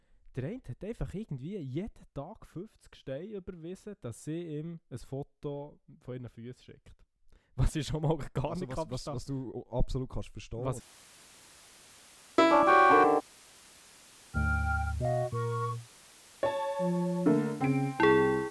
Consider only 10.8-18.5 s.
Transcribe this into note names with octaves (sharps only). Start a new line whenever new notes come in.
E4
C#4 D4 D5
F#4 G4 C#5 G5
D3 D#3 A5
D2 G#2 G5 F6
B2 F#4 D#5 F5
A#2 A#4 C#6
C#5 A5
F3
D3 A3 A#3
C#3 C4 D7
C2 E4 G#4